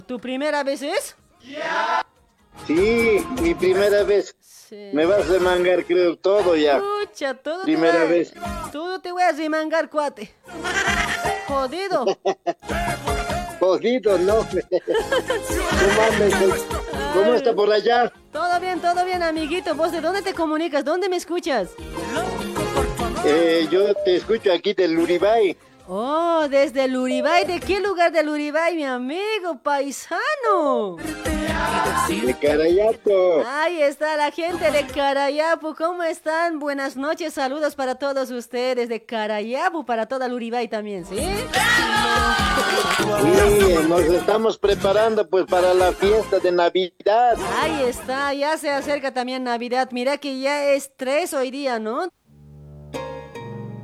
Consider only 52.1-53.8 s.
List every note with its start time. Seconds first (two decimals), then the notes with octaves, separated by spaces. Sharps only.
52.26 D2
52.94 C#4 A#4 C5
53.35 F#1 A#2 G#3 A#4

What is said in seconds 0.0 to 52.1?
¿Tu primera vez es? Sí, mi primera vez. Sí. Me vas a mangar, creo, todo ya. Escucha, todo Primera vez. Todo te voy a remangar, cuate. Jodido. Jodido, ¿no? ¿Cómo está por allá? Todo bien, todo bien, amiguito. ¿Vos de dónde te comunicas? ¿Dónde me escuchas? Eh, yo te escucho aquí del Uribay. Oh, desde el Uribay. ¿De qué lugar del Uribay, mi amigo paisano? De Carayato. Ahí está la gente de Carayapu. ¿Cómo están? Buenas noches. Saludos para todos ustedes de Carayapu, para toda el Uribay también, ¿sí? Sí, nos estamos preparando pues para la fiesta de Navidad. Ahí está, ya se acerca también Navidad. Mira que ya es 3 hoy día, ¿no?